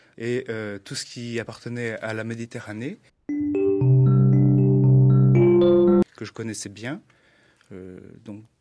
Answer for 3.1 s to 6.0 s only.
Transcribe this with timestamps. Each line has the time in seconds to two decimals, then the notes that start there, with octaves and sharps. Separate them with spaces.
3.29 D4
3.55 G4
3.81 C3
4.06 G3
4.33 D4
4.58 G4
4.84 C3
5.10 G3
5.35 F4
5.61 C5
5.87 G3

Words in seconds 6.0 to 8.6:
que je connaissais bien. Euh, donc